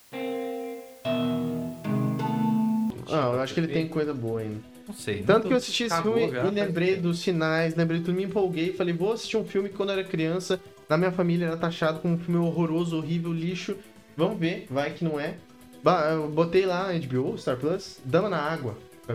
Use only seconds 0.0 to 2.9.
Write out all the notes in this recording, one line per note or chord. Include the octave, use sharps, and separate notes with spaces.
A#3 C4
E2 B2 D#3 E5
C3 D#3 G#3
A3 B3 A4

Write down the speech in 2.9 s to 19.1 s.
que tinha. Ah, eu acho que ele tem coisa boa ainda. Não sei. Tanto não que eu assisti esse filme e lembrei tempo. dos sinais, lembrei de tudo, me empolguei. Falei, vou assistir um filme que quando eu era criança, na minha família era taxado como um filme horroroso, horrível, lixo. Vamos ver, vai que não é. Eu botei lá HBO, Star Plus, Dama na Água, pra